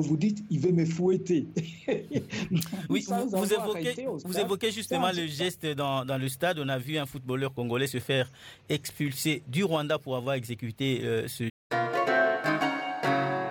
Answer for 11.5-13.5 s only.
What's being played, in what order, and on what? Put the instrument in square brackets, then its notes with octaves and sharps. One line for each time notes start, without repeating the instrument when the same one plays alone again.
[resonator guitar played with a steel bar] B2 A#3 F4
F4 B4 C#5
A3 C4 F#4
D#3 G#3 D#4
C#4 F#5 A#5
A2 C#3 F#3 A#3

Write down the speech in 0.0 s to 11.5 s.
vous dites, il veut me fouetter. oui, vous, vous, évoquez, vous évoquez justement le geste dans, dans, le stade. On a vu un footballeur congolais se faire expulser du Rwanda pour avoir exécuté euh, ce